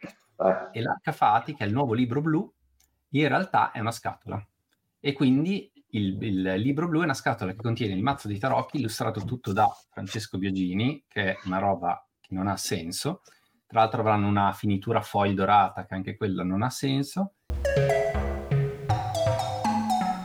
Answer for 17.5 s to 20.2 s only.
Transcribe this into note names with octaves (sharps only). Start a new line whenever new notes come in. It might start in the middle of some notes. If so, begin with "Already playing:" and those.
Already playing: C#2
C#5
C#3
E5
C#2
C#3
G#2 F#5
E5
G#2
F#5
A3 G#5
F#5
F#3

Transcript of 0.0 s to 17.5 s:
Eh. E l'H che è il nuovo libro blu, in realtà è una scatola. E quindi il, il, libro blu è una scatola che contiene il mazzo dei tarocchi, illustrato tutto da Francesco Biagini, che è una roba che non ha senso. Tra l'altro avranno una finitura foil dorata, che anche quella non ha senso.